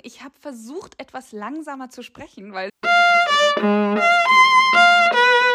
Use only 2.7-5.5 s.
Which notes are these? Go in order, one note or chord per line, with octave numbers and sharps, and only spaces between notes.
F5
D5
G#3
F5
C6
F5
B4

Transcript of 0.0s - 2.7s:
Ich habe versucht, etwas langsamer zu sprechen, weil